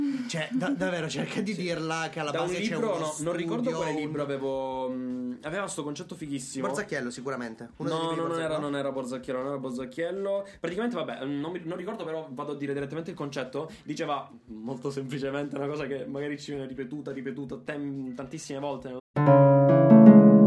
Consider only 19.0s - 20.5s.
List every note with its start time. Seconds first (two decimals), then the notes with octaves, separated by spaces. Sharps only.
19.16 D3
19.26 C#3
19.69 E3
19.90 A3
20.06 G#3